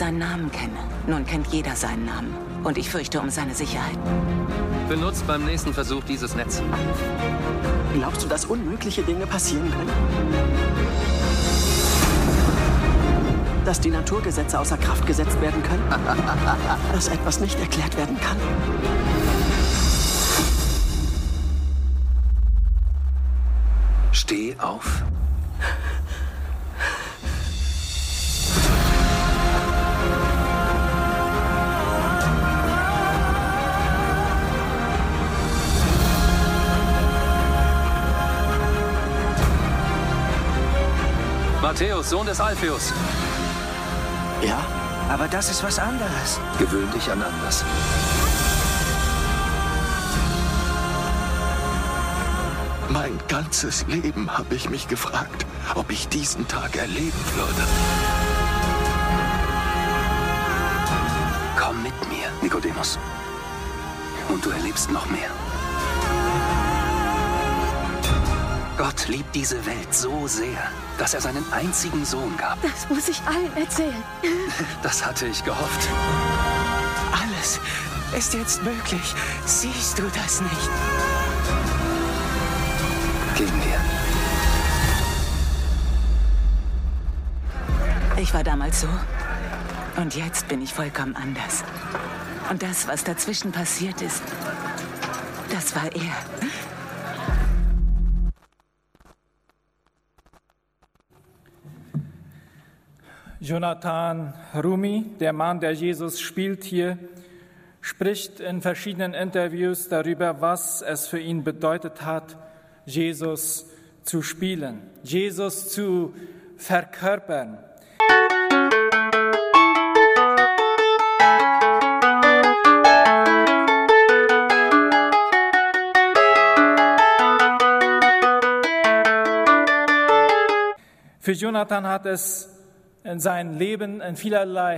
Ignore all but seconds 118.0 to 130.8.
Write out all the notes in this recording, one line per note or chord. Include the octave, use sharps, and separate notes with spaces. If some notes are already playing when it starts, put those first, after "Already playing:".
Already playing: A4 A5 C#6
F#4
F#4
C#4
A3
A3
A3
G#4
E4 A5 C#6
E4
A4
B3
F#4
A4
A4
A4
A3 G#5 B5
C#4
A3
C#4
B3
D4
G#4
D4
A4 E5 G#5
A3
E4
C#4
A4
A4
B3
B3
G#4 E5 G#5
D4
G#4
G#4
F#4
F#4
F#4
F#4
G#4 C#5 E5
G#4
D4
G#4
A4
B3
B3
B3
F#4
F#4
B3
B3
E4
A3
A3
E4
D4
D4
D4
A4
G#4
G#4